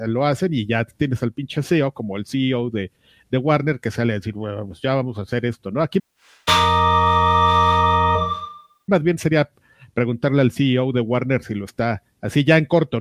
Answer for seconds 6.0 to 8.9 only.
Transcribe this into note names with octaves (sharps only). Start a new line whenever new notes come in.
F2 A#4 D#5 D6